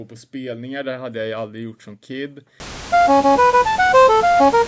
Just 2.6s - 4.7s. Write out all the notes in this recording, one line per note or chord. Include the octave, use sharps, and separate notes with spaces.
F5
C#4
C#4
B4
B4
A5
F#5
C5
A4
F5
C#4
A#4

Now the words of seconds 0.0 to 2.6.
på spelningar. Det hade jag ju aldrig gjort som kid.